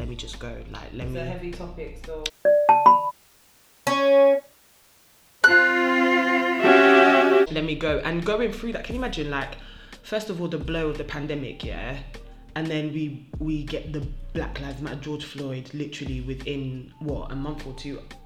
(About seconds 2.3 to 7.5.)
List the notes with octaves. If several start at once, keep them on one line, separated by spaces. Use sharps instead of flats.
D5
A5
B5
C#4
C4 F4 F#6
C#4 F#4 G4 E5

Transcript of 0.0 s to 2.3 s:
Let me just go. Like, let It's me heavy topic still.